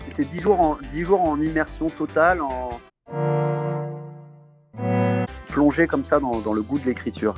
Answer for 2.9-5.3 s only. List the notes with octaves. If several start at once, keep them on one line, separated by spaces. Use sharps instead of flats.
D3 F3 A#3
A2 F#3 B3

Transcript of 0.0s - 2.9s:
C'est dix jours en, 10 jours en immersion totale, en